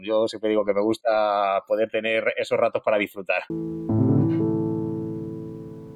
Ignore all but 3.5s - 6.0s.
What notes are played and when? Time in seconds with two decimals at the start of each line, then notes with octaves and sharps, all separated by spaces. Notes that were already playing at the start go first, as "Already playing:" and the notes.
Already playing: E3 A3
3.89 A2
3.98 C3
4.08 D3
4.18 E3
4.40 A3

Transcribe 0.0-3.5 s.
Yo siempre digo que me gusta poder tener esos ratos para disfrutar.